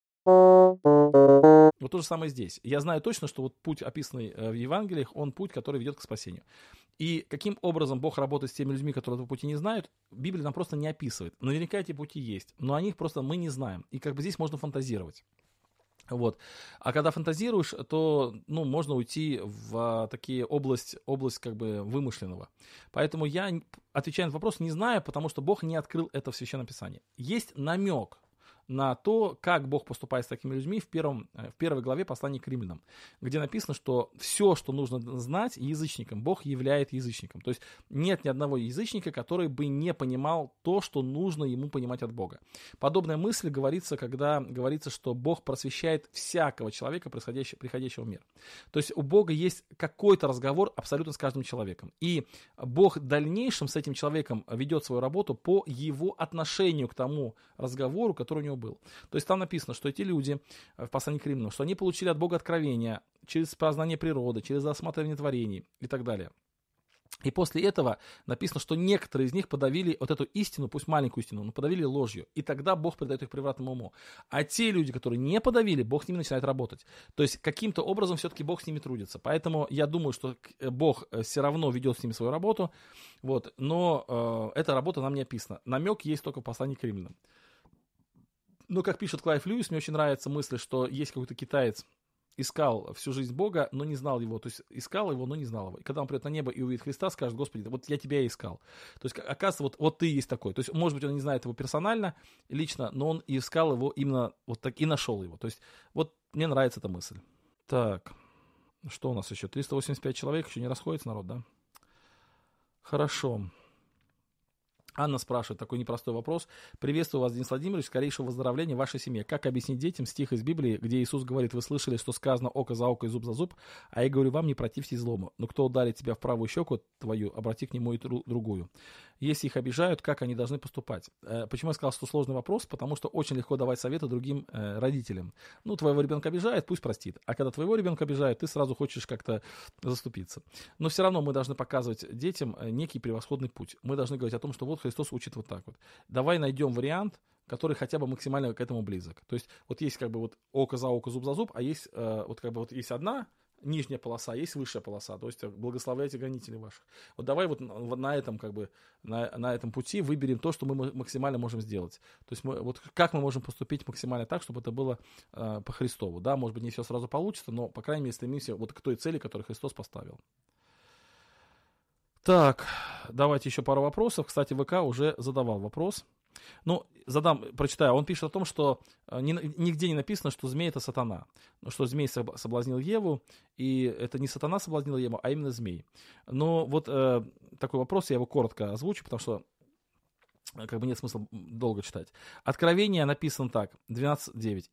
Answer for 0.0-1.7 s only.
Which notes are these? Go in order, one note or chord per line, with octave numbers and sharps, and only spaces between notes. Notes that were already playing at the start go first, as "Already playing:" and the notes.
F#3
D3
C#3
C#3
D#3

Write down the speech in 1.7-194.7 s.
Вот то же самое здесь. Я знаю точно, что вот путь, описанный э, в Евангелиях, он путь, который ведет к спасению. И каким образом Бог работает с теми людьми, которые этого пути не знают, Библия нам просто не описывает. Наверняка эти пути есть, но о них просто мы не знаем. И как бы здесь можно фантазировать. Вот. А когда фантазируешь, то ну, можно уйти в а, такие область, область как бы вымышленного. Поэтому я, отвечая на вопрос, не знаю, потому что Бог не открыл это в Священном Писании. Есть намек, на то, как Бог поступает с такими людьми в, первом, э, в первой главе послания к римлянам, где написано, что все, что нужно знать язычникам, Бог являет язычником. То есть нет ни одного язычника, который бы не понимал то, что нужно ему понимать от Бога. Подобная мысль говорится, когда говорится, что Бог просвещает всякого человека, приходящего, приходящего в мир. То есть у Бога есть какой-то разговор абсолютно с каждым человеком. И Бог в дальнейшем с этим человеком ведет свою работу по его отношению к тому разговору, который у него был. То есть там написано, что эти люди э, в послании к Римлянам, что они получили от Бога откровения через познание природы, через осматривание творений и так далее. И после этого написано, что некоторые из них подавили вот эту истину, пусть маленькую истину, но подавили ложью. И тогда Бог придает их превратному уму. А те люди, которые не подавили, Бог с ними начинает работать. То есть каким-то образом все-таки Бог с ними трудится. Поэтому я думаю, что э, Бог э, все равно ведет с ними свою работу. Вот, но э, эта работа нам не описана. Намек есть только в послании к римлянам. Но, как пишет Клайв Льюис, мне очень нравится мысль, что есть какой-то китаец, искал всю жизнь Бога, но не знал его. То есть искал его, но не знал его. И когда он придет на небо и увидит Христа, скажет, Господи, вот я тебя искал. То есть, оказывается, вот, вот ты есть такой. То есть, может быть, он не знает его персонально, лично, но он искал его именно вот так и нашел его. То есть, вот мне нравится эта мысль. Так, что у нас еще? 385 человек, еще не расходится народ, да? Хорошо. Анна спрашивает такой непростой вопрос. Приветствую вас, Денис Владимирович, скорейшего выздоровления вашей семье. Как объяснить детям стих из Библии, где Иисус говорит, вы слышали, что сказано око за око и зуб за зуб, а я говорю вам, не противьте злому. Но кто ударит тебя в правую щеку твою, обрати к нему и другую. Если их обижают, как они должны поступать? Э, почему я сказал, что сложный вопрос? Потому что очень легко давать советы другим э, родителям. Ну, твоего ребенка обижает, пусть простит. А когда твоего ребенка обижают, ты сразу хочешь как-то заступиться. Но все равно мы должны показывать детям э, некий превосходный путь. Мы должны говорить о том, что вот Христос учит вот так вот. Давай найдем вариант, который хотя бы максимально к этому близок. То есть вот есть как бы вот око за око, зуб за зуб, а есть э, вот как бы вот есть одна нижняя полоса, есть высшая полоса, то есть благословляйте гонителей ваших. Вот давай вот на, на этом как бы, на, на этом пути выберем то, что мы максимально можем сделать. То есть мы, вот как мы можем поступить максимально так, чтобы это было э, по Христову, да, может быть не все сразу получится, но по крайней мере стремимся вот к той цели, которую Христос поставил. Так, давайте еще пару вопросов. Кстати, ВК уже задавал вопрос. Ну, задам, прочитаю. Он пишет о том, что э, нигде не написано, что змей это сатана. Что змей соблазнил Еву, и это не сатана соблазнил Еву, а именно змей. Но вот э, такой вопрос, я его коротко озвучу, потому что э, как бы нет смысла долго читать. Откровение написано так, 12.9.